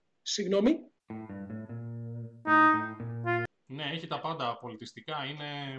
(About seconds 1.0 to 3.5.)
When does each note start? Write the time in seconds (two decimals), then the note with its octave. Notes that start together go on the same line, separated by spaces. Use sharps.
1.10 A2
1.29 G2
1.50 A2
1.69 A#2
2.47 A2 D#4
2.74 A2
3.00 A#2
3.25 F4